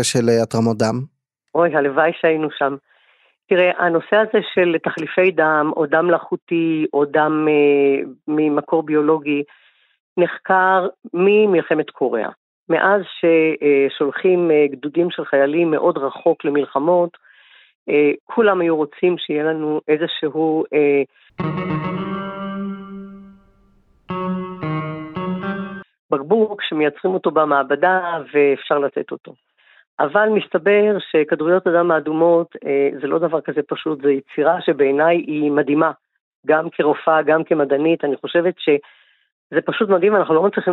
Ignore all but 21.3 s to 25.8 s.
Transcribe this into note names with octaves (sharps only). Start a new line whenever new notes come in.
F#3
D#3
F#3
D#3
F#3
G3
F#3
D#3
F#3
G3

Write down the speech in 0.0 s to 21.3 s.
של אה, התרמות דם? אוי, הלוואי שהיינו שם. תראה, הנושא הזה של תחליפי דם, או דם מלאכותי, או דם אה, ממקור ביולוגי, נחקר ממלחמת קוריאה. מאז ששולחים אה, גדודים של חיילים מאוד רחוק למלחמות, כולם היו רוצים שיהיה לנו איזשהו אה,